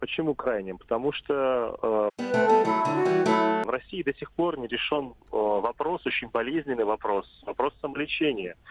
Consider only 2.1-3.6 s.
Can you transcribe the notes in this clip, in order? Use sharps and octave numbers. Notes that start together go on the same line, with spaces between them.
G3 B3
B4
A3 C4
G3 B3 A4
F#3 A3 E4
D3 F#3
F#4
E3 G3
F#3 A3 E4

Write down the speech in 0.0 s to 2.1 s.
почему крайним? Потому что э,